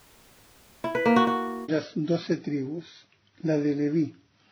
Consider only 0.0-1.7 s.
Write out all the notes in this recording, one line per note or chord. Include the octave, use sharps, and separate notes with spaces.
E4
B4
A#3
F#4
F#4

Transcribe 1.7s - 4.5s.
las doce tribus, la de Leví,